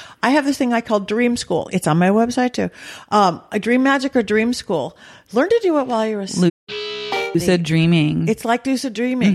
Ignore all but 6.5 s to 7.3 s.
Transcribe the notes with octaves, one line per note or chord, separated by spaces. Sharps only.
C2 E4 G#4
G4 A#4 D5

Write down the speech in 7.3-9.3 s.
lucid dreaming. It's like lucid dreaming.